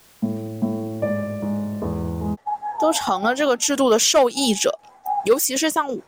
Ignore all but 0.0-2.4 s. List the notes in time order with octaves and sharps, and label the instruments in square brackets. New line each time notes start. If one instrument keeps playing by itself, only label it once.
[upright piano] A2
A2
G#2 D5
G#2
E2
G#3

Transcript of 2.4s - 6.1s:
都成了这个制度的受益者。尤其是像